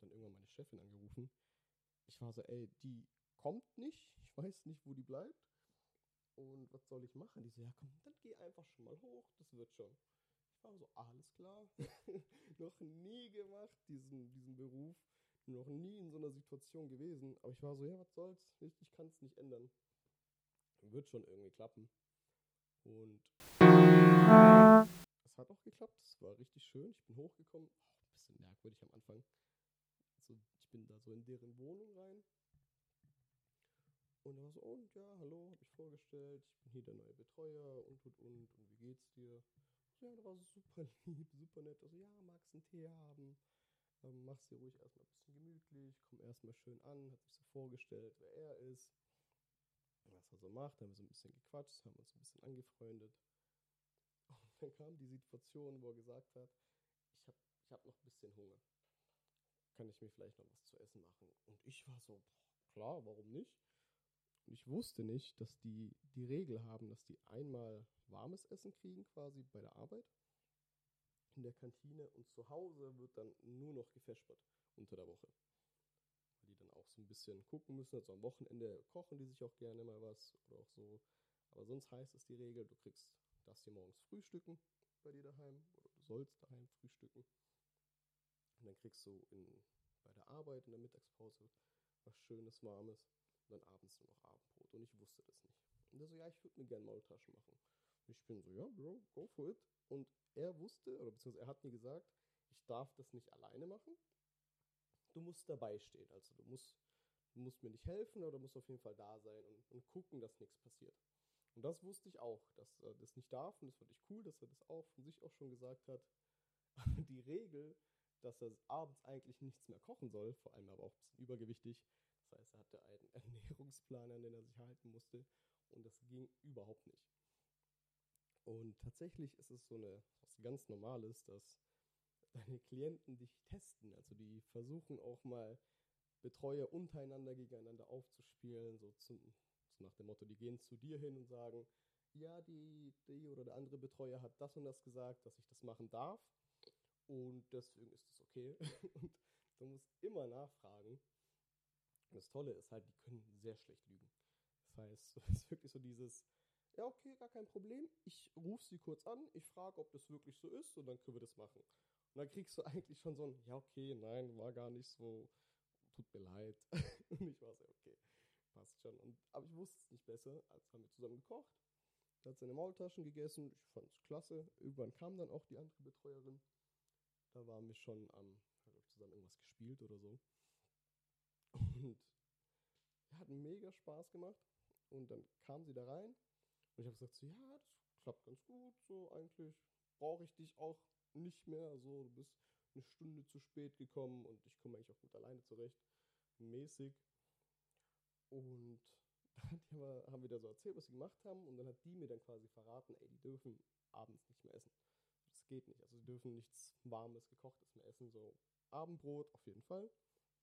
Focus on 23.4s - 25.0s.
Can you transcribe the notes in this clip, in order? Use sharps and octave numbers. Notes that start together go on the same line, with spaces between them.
D#3 F3 F#4
A3